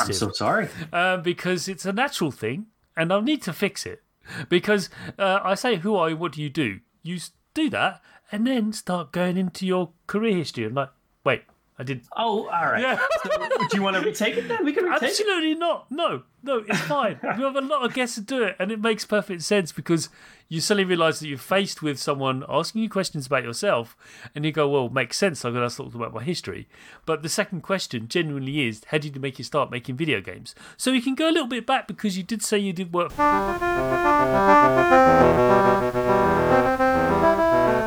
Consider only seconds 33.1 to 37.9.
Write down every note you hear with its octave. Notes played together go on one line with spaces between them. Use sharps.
D4
G3
F4
F4
C3
F4
D4
C3
G3
D4
C3
F4
C4
E2
B2
B2
G3
B2
B2
B2
G3
E2
B2
C4
C4
C4
E2
G3
E4
E4
B2
A3